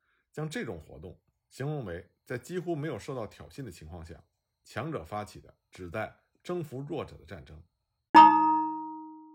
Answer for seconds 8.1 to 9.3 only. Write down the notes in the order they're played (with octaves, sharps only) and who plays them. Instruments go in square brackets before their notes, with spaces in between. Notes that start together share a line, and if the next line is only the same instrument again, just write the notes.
[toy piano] D#4 A#5 D#6